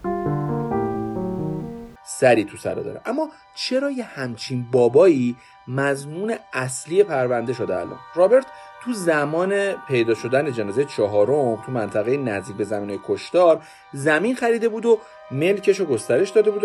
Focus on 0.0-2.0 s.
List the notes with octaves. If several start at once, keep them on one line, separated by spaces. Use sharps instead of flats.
G3 F4
D3
A#3
A2 G4
A2
F#3
D#3
A#3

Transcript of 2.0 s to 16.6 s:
سری تو سر داره. اما چرا یه همچین بابایی مزنون اصلی پرونده شده الان؟ رابرت تو زمان پیدا شدن جنازه چهارم تو منطقه نزدیک به زمین کشتار زمین خریده بود و ملکش رو گسترش داده بود